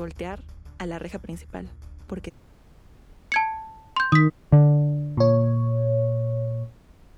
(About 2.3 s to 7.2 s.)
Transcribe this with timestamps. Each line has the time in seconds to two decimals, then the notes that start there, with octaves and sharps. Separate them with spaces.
3.32 A5 G#6 C#7
3.96 C6 G6
4.12 D#3 D#6 B6
4.52 D3
5.17 A#2 C#5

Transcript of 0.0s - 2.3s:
voltear a la reja principal, porque